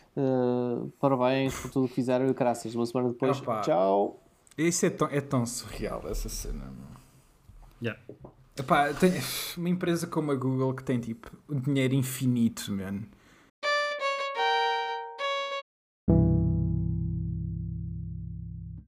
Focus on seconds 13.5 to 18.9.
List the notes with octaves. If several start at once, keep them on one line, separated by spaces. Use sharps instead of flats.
D5
C#5
A#4 G5
C#5
C2 G2 B2 E3